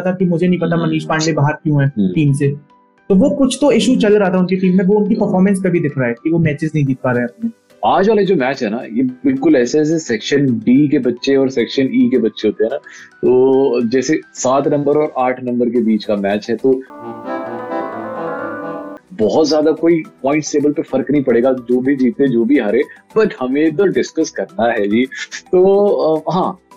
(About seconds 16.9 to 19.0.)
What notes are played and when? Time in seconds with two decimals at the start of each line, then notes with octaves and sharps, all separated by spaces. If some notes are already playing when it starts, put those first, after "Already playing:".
Already playing: A3 D4
17.01 A#2
17.23 G3 C4 E4
17.46 A#2 B3
17.58 B3
17.70 G3 C4 E4
17.81 A3
17.92 A2 A#3
18.03 C4
18.15 E3 G#3 B3
18.27 C#4
18.39 A2 D4
18.61 E3 G#3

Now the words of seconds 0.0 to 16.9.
था कि मुझे नहीं पता हम्म। मनीष पांडे बाहर क्यों है हम्म। टीम से तो वो कुछ तो इशू चल रहा था उनकी टीम में वो उनकी परफॉर्मेंस पे भी दिख रहा है कि वो मैचेस नहीं जीत पा रहे अपने आज वाले जो मैच है ना ये बिल्कुल ऐसे ऐसे सेक्शन डी के बच्चे और सेक्शन ई e के बच्चे होते हैं ना तो जैसे सात नंबर और आठ नंबर के बीच का मैच है तो